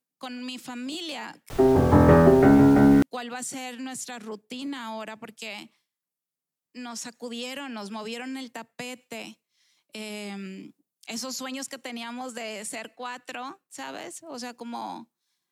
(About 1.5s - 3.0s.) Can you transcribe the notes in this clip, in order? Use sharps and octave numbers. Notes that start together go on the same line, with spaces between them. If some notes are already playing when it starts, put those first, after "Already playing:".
C3
E1
E1
E2
C3
C#2
C#2
C#2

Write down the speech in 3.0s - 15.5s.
¿Cuál va a ser nuestra rutina ahora? Porque nos sacudieron, nos movieron el tapete. Em, esos sueños que teníamos de ser cuatro, ¿sabes? O sea, como